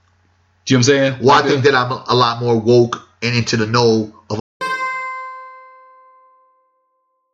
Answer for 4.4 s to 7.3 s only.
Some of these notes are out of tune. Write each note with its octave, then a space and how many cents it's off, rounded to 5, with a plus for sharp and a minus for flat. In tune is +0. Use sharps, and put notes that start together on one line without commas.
C5 -15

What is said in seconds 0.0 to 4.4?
Do you know what I'm saying? well, I Like, think that I'm a lot more woke and into the know of